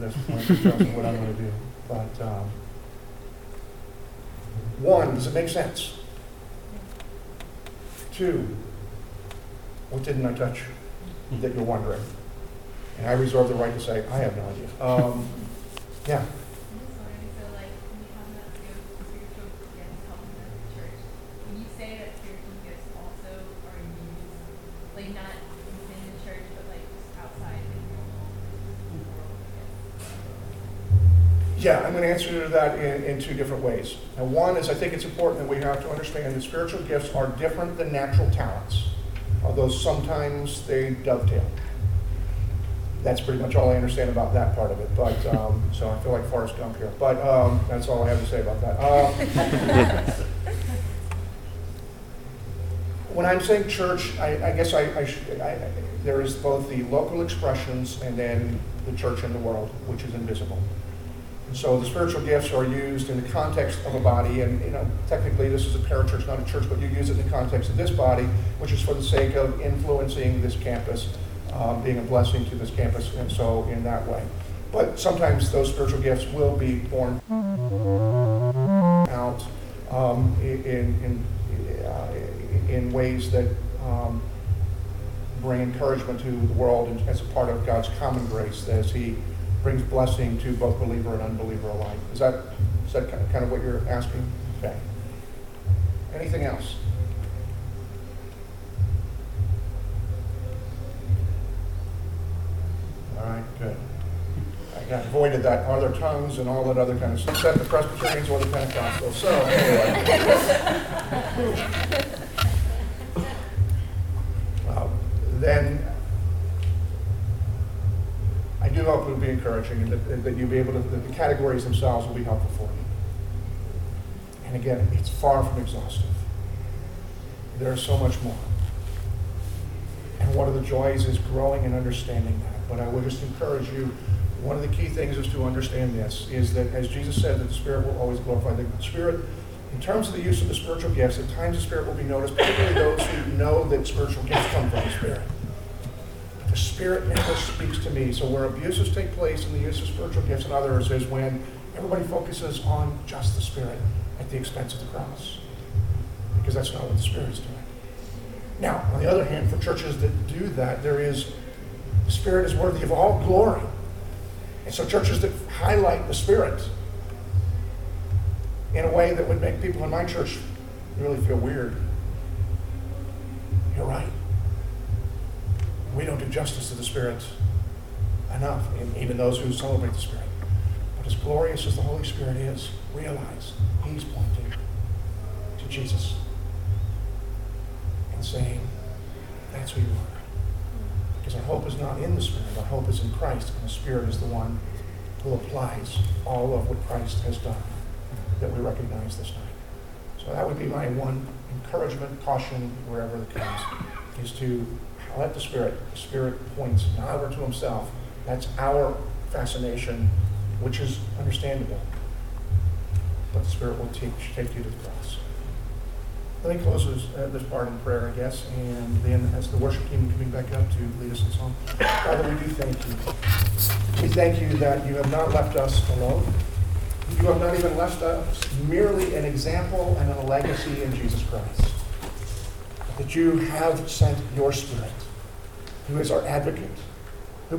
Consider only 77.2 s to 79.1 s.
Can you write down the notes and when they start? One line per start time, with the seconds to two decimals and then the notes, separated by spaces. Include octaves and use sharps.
77.29 A3
77.42 G3
77.56 B2
77.70 G2
77.78 A2
77.84 G2
77.99 A2
78.12 B2
78.25 A2
78.39 B2
78.53 C3
78.67 G3
78.81 F3